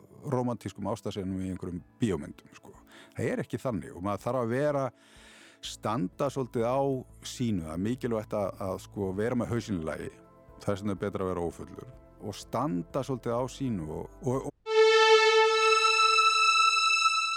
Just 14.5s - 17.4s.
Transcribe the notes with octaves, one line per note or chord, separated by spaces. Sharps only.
A4
E6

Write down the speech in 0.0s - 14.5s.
romantískum ástasenum í einhverjum bíómyndum sko. það er ekki þannig og maður þarf að vera standa svolítið á sínu. Það er mikilvægt að sko vera með hausinlegi það er sem er betra að vera ófullur og standa svolítið á sínu og, og,